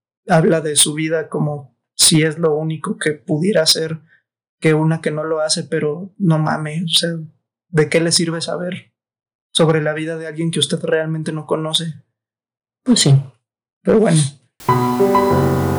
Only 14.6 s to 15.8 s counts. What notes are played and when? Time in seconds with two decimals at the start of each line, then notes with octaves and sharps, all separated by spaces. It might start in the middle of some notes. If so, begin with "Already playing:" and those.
14.68 B2 B5
14.99 G3
15.15 B5
15.30 F#1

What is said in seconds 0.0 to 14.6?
habla de su vida como si es lo único que pudiera hacer que una que no lo hace, pero no mames, o sea, ¿de qué le sirve saber sobre la vida de alguien que usted realmente no conoce? Pues sí. Pero bueno,